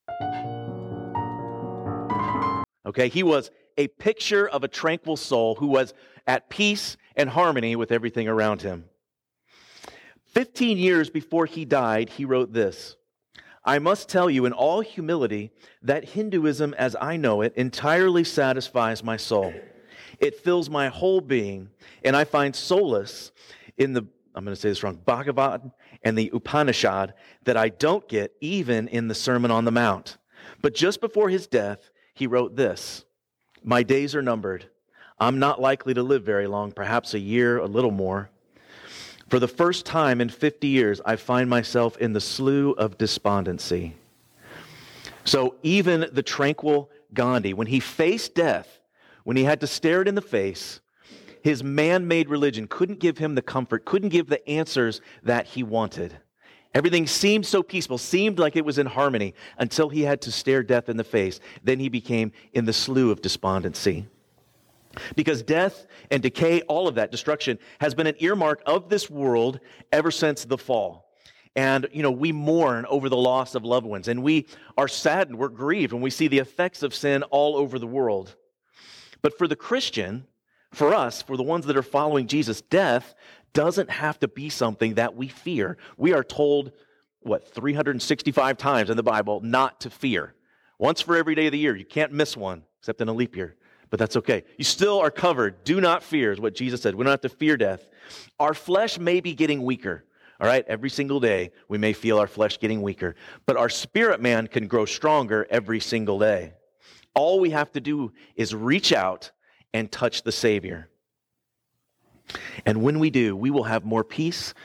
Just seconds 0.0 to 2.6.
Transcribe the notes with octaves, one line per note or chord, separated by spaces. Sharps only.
F5
A#1 F#5
A#2
F#3
A#1
A#1 A#5
A#2
F#3
A#1
G#1 B5
C6
B5
F#2
C6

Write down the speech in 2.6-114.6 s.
Okay, he was a picture of a tranquil soul who was at peace and harmony with everything around him. 15 years before he died, he wrote this I must tell you in all humility that Hinduism as I know it entirely satisfies my soul. It fills my whole being, and I find solace in the I'm going to say this wrong, Bhagavad and the Upanishad that I don't get even in the Sermon on the Mount. But just before his death, he wrote this My days are numbered. I'm not likely to live very long, perhaps a year, a little more. For the first time in 50 years, I find myself in the slough of despondency. So even the tranquil Gandhi, when he faced death, when he had to stare it in the face, his man made religion couldn't give him the comfort, couldn't give the answers that he wanted. Everything seemed so peaceful, seemed like it was in harmony until he had to stare death in the face. Then he became in the slough of despondency. Because death and decay, all of that destruction, has been an earmark of this world ever since the fall. And, you know, we mourn over the loss of loved ones, and we are saddened, we're grieved when we see the effects of sin all over the world. But for the Christian, for us, for the ones that are following Jesus, death doesn't have to be something that we fear. We are told, what, 365 times in the Bible not to fear. Once for every day of the year. You can't miss one, except in a leap year. But that's okay. You still are covered. Do not fear, is what Jesus said. We don't have to fear death. Our flesh may be getting weaker. All right, every single day we may feel our flesh getting weaker, but our spirit man can grow stronger every single day. All we have to do is reach out and touch the Savior. And when we do, we will have more peace.